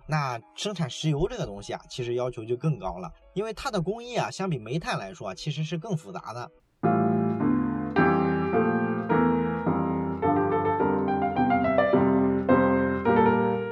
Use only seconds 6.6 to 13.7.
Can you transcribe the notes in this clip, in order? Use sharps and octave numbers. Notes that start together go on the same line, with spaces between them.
A2 E3 G3 F4
E2 D3 A3
F2 E3 G3 G4
A#2 F3 A3
E2 E3 A3 A#4
F2 E3 G3
G2 D3 F3 A4
G4
A4
A4
F2 D3 G3 A#4
G5
F5
E2 C3 G3 G5
F5
E5
D5
F2 C3 G3
F2 C3 G3 C5
A#2 G3 A#4
A4
A#4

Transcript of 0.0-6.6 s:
那生产石油这个东西啊，其实要求就更高了，因为它的工艺啊，相比煤炭来说，其实是更复杂的。